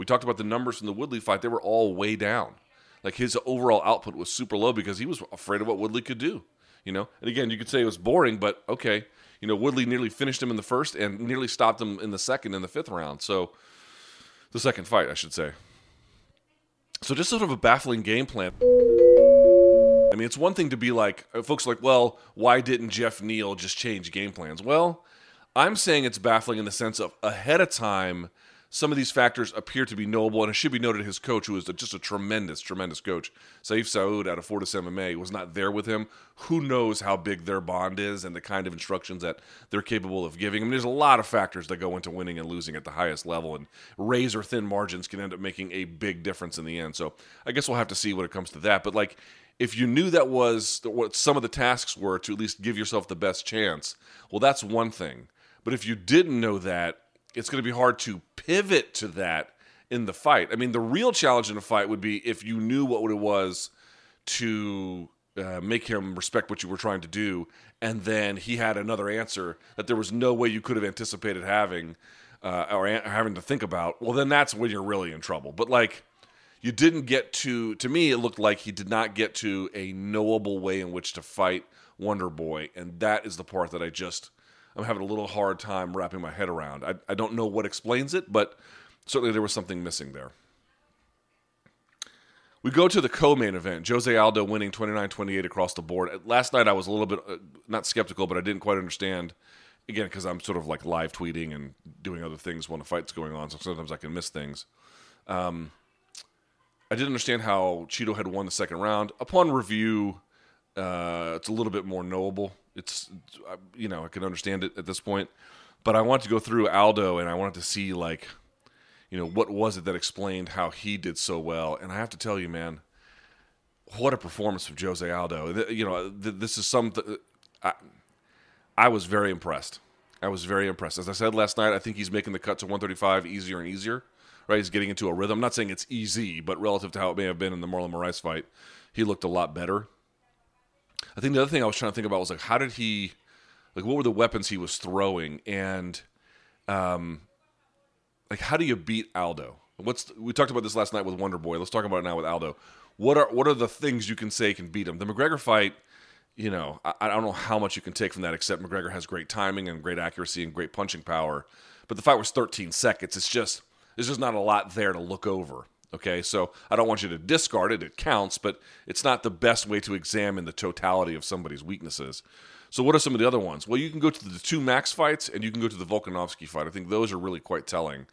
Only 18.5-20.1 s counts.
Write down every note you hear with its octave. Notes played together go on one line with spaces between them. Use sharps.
B3 B4
A#4
F4
B4
B3 C#5
F4
A#3